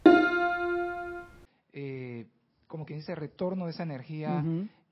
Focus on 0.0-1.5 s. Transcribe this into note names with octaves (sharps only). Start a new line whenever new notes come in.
F4